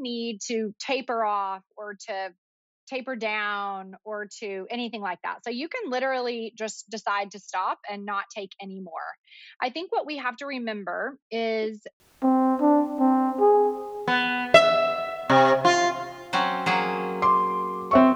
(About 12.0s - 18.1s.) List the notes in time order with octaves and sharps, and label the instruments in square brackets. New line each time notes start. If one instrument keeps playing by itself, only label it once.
[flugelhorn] C4
D4
C4
G#4
[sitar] B3
E5
C3
F4
[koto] F#3 C4 C#4
F#3 A#3 G#4
[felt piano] C6 D6
C4 E5 C#6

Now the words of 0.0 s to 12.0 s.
need to taper off or to taper down or to anything like that. So you can literally just decide to stop and not take any more. I think what we have to remember is